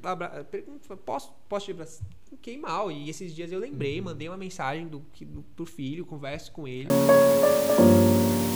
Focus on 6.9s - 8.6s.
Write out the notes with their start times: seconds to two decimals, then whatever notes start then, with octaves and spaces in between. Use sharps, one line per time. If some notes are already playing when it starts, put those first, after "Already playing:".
Already playing: C#3 F3 A#3 C#5
7.09 C#5
7.43 D5
7.69 D5
7.78 G2 F3 A#3 C#5